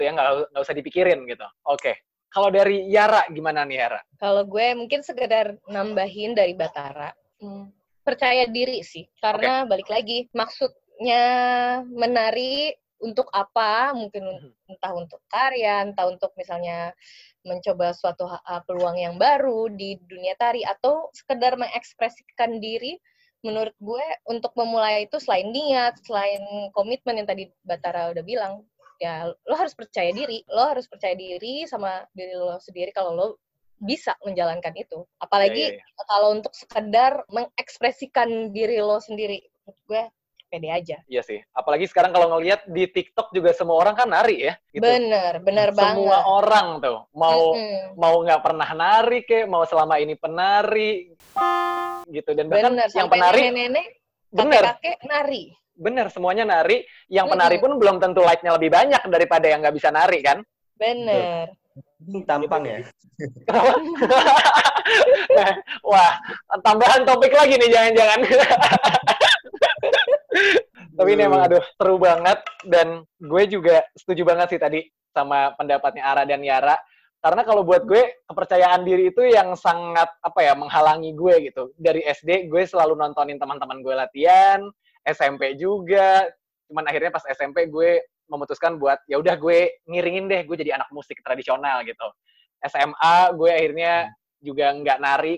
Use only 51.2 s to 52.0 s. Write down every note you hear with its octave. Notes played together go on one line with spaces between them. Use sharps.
F4 G5 D#6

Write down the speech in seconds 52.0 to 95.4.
gitu dan bahkan bener, yang penari nenek-nenek, bener, kakek nari. Bener, semuanya nari. Yang penari mm-hmm. pun belum tentu like-nya lebih banyak daripada yang nggak bisa nari kan. Bener. Ini tampang ya. nah, wah, tambahan topik lagi nih jangan-jangan. Tapi ini emang aduh seru banget dan gue juga setuju banget sih tadi sama pendapatnya Ara dan Yara. Karena kalau buat gue kepercayaan diri itu yang sangat apa ya menghalangi gue gitu. Dari SD gue selalu nontonin teman-teman gue latihan, SMP juga. Cuman akhirnya pas SMP gue memutuskan buat ya udah gue ngiringin deh gue jadi anak musik tradisional gitu. SMA gue akhirnya juga nggak nari